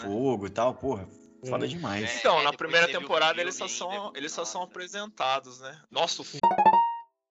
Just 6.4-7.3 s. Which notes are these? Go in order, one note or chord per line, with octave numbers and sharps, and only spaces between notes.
A#5
F#5
G#5
A5
A#5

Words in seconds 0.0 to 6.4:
fogo e tal, porra. Foda É. demais. É, Então, na primeira o temporada eles só são, ainda, eles só são apresentados, né? Nossa, o Sim.